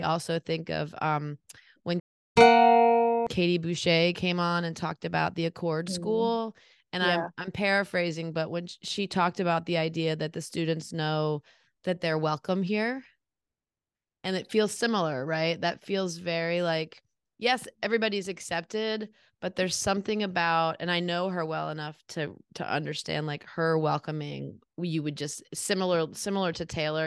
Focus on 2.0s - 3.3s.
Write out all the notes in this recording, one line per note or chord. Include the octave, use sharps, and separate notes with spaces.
A#3 F#5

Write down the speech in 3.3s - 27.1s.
Katie Boucher came on and talked about the Accord mm-hmm. School and yeah. I'm I'm paraphrasing but when she talked about the idea that the students know that they're welcome here and it feels similar right? That feels very like yes everybody's accepted but there's something about and i know her well enough to to understand like her welcoming you would just similar similar to taylor